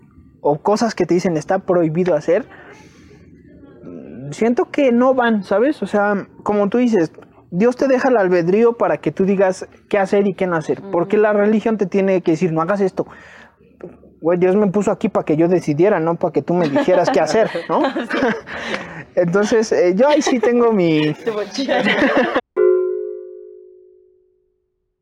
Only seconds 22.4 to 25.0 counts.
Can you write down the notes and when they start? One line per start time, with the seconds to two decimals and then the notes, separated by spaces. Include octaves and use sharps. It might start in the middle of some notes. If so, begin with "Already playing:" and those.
22.57 F#4 G#4 B4 C5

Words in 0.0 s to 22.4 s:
o cosas que te dicen está prohibido hacer, mm, siento que no van, ¿sabes? O sea, como tú dices, Dios te deja el albedrío para que tú digas qué hacer y qué no hacer. Porque la religión te tiene que decir, no hagas esto. Güey, Dios me puso aquí para que yo decidiera, no para que tú me dijeras qué hacer, ¿no? Entonces, eh, yo ahí sí tengo mi...